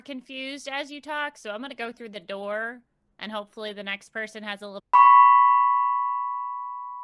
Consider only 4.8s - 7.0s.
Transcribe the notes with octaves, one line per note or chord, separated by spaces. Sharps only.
B5 C#6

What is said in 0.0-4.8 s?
confused as you talk, so I'm gonna go through the door, and hopefully the next person has a little